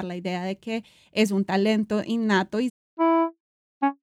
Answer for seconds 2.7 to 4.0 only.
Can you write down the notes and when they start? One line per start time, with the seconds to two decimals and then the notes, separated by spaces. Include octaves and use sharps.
2.99 E4
3.82 C#4